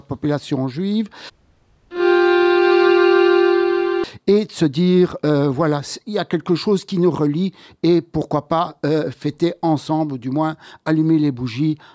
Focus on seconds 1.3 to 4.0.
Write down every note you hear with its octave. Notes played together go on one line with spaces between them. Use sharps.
F4 G4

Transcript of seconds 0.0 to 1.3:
population juive